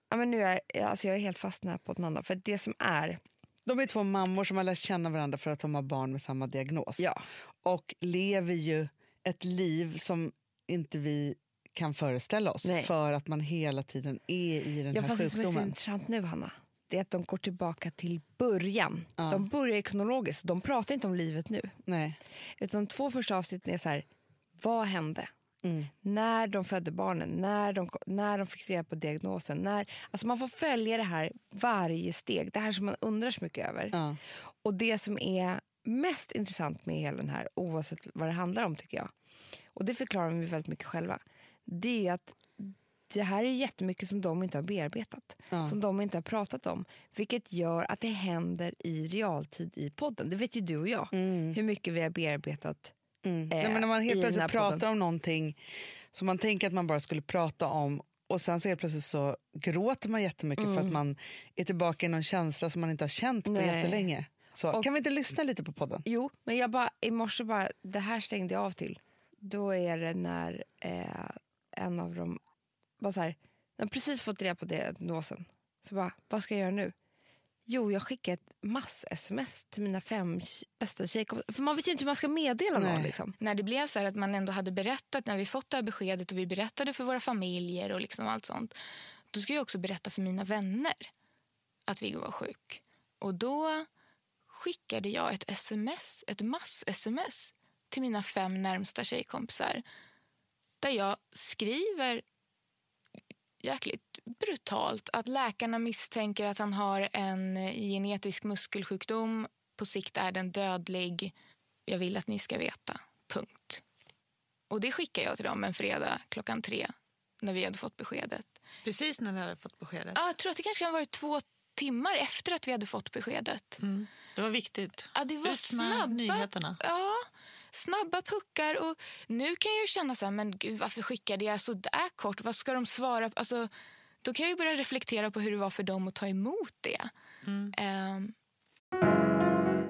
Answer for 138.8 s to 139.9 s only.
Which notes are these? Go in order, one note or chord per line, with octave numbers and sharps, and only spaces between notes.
F#4
F#2 C#3 E3 G#3 F4
F4
F4
F#4